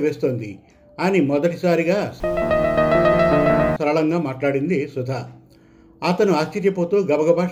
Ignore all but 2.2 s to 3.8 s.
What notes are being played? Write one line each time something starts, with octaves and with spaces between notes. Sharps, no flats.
F3 D#5
D#2 E5
D#5
D#2
E5
D#2 D#5
F3 E5
D#5
F3
E5
D3 D#5
D#2 E5
D#5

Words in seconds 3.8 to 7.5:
సరళంగా మాట్లాడింది సుధా. అతను ఆశ్చర్యపోతూ గబగబా